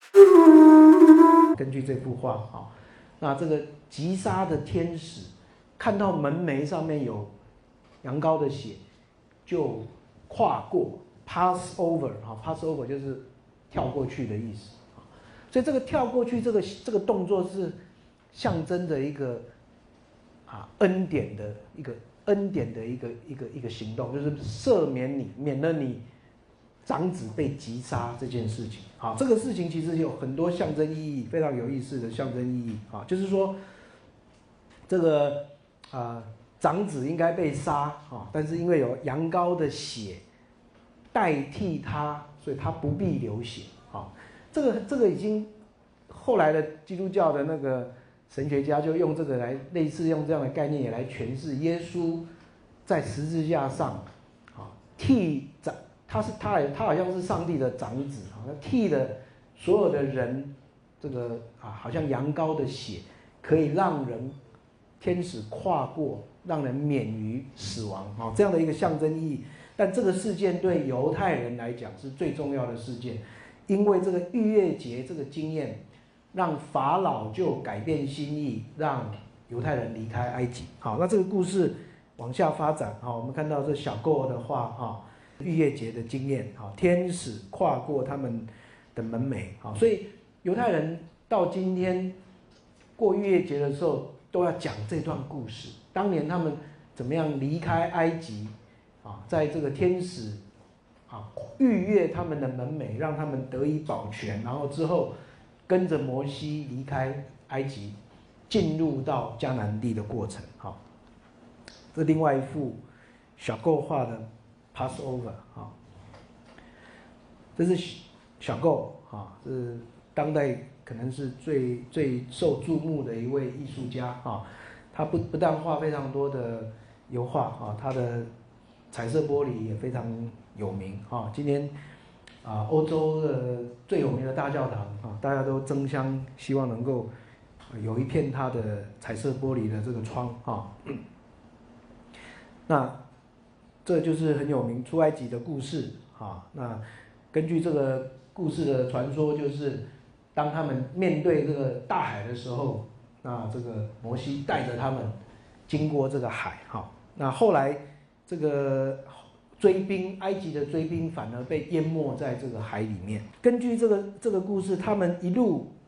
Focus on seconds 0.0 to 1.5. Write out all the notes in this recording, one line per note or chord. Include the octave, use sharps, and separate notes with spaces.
G4
F#4
E4
D#4
F#4
E4
D#4
E4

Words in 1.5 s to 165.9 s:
根据这幅画啊，那这个击杀的天使看到门楣上面有。羊羔的血就 跨过 pass over 啊，pass over 就是 跳过去的意思啊，所以这个跳过去这个这个动作是象征着一个啊恩典的一个恩典的一个一个一个行动，就是赦免你，免了你长子被击杀这件事情啊。这个事情其实有很多象征意义，非常有意思的象征意义啊，就是说这个啊。长子应该被杀啊，但是因为有羊羔的血代替他，所以他不必流血啊。这个这个已经后来的基督教的那个神学家就用这个来类似用这样的概念也来诠释耶稣在十字架上啊替长他是他他好像是上帝的长子啊，他替了所有的人这个啊好像羊羔的血可以让人天使跨过。让人免于死亡啊，这样的一个象征意义。但这个事件对犹太人来讲是最重要的事件，因为这个逾越节这个经验，让法老就改变心意，让犹太人离开埃及。好，那这个故事往下发展啊，我们看到这小狗的话哈，逾越节的经验啊，天使跨过他们的门楣啊，所以犹太人到今天过逾越节的时候。都要讲这段故事。当年他们怎么样离开埃及啊？在这个天使啊逾越他们的门楣，让他们得以保全，然后之后跟着摩西离开埃及，进入到迦南地的过程。好，这另外一幅小构画的 Passover 啊，这是小构啊，是当代。可能是最最受注目的一位艺术家啊，他不不但画非常多的油画啊，他的彩色玻璃也非常有名啊。今天啊，欧洲的最有名的大教堂啊，大家都争相希望能够有一片他的彩色玻璃的这个窗啊。那这就是很有名出埃及的故事啊。那根据这个故事的传说，就是。当他们面对这个大海的时候，那这个摩西带着他们经过这个海，哈，那后来这个追兵，埃及的追兵反而被淹没在这个海里面。根据这个这个故事，他们一路